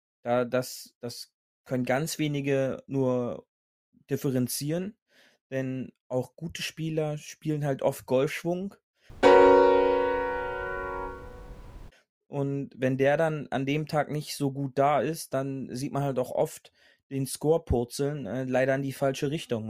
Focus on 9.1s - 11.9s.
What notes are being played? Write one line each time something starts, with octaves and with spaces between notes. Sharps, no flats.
C#4 F#4 A#4 B4